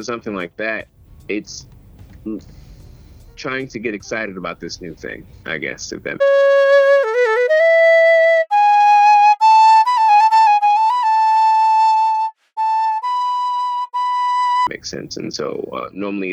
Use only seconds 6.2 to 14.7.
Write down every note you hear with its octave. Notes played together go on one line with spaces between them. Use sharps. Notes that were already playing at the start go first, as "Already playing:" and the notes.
Already playing: C#5
A4
B4
A4
B4
D#5
E5
G#5
A5
B5
A5
G#5
A5
A5
G#5
G#5
A5
B5
A5
A5
B5
B5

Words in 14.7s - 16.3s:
makes sense. And so uh, normally,